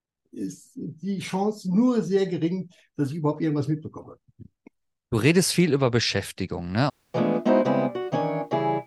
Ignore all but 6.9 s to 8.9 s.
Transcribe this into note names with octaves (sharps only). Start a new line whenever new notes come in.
E3 F3 G#3 A3 B3 D4
G#3 B3 D#4 E4 F#4 C5
C#3 G3 G#3 B3 C4 E4
F#4
D#3 E3 C#4 D4 C#5
C#3 E3 G3 E4 G#4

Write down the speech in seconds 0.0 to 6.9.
ist die Chance nur sehr gering, dass ich überhaupt irgendwas mitbekomme. Du redest viel über Beschäftigung, ne?